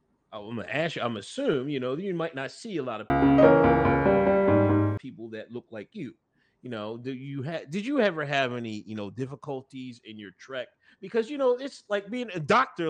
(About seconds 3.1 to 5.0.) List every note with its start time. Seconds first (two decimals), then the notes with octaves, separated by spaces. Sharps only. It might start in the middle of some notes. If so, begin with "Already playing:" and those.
Already playing: C#2
3.22 C#3
3.38 D#5
3.42 E3 A#4 C#5
3.64 C#2
3.85 C#2
4.05 G3
4.26 G3
4.48 G#2
4.69 G#2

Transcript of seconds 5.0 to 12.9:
people that look like you. You know, do you have did you ever have any, you know, difficulties in your trek? Because you know, it's like being a doctor.